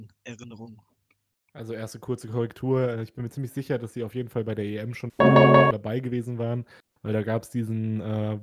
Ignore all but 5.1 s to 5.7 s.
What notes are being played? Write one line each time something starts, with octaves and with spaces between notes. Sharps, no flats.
C#3 A3 C4 F#4 C#5
C#5
C#5